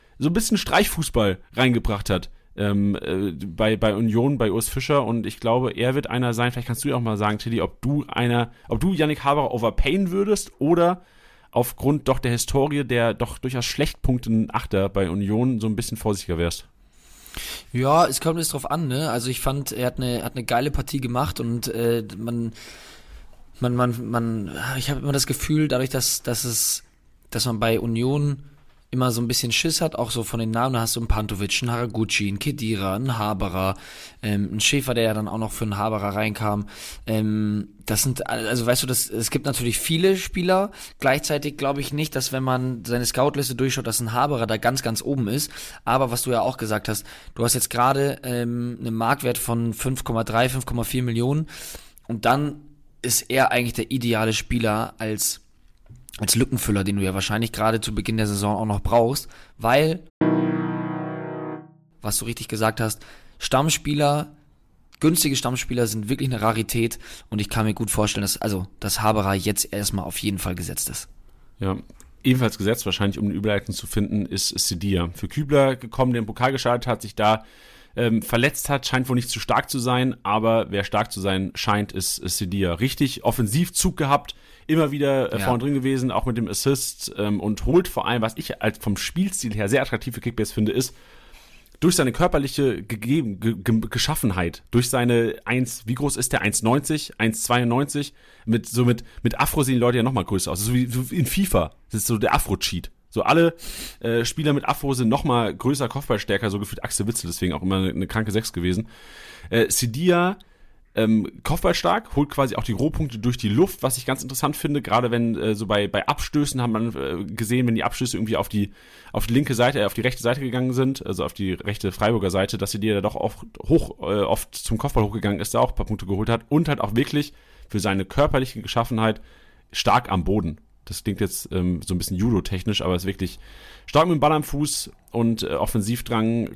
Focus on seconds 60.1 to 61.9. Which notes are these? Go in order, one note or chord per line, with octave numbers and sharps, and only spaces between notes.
B2 D#3 F#3 D#4 E4